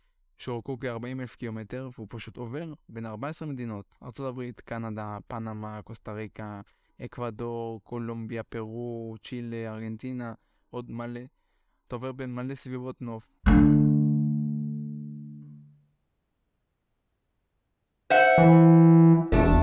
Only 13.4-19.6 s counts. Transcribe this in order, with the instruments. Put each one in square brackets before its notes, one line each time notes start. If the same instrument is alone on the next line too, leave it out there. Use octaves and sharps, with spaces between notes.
[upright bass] D3 A3
[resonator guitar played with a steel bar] C5 E5 F#5
[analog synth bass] E3
[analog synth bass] E1 [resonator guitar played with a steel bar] A3 D4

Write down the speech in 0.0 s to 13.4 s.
שאורכו כ-40 אלף קילומטר, והוא פשוט עובר בין 14 מדינות, ארה"ב, קנדה, פנמה, קוסטה ריקה, אקוודור, קולומביה, פרו, צ'ילה, ארגנטינה, עוד מלא. אתה עובר בין מלא סביבות נוף.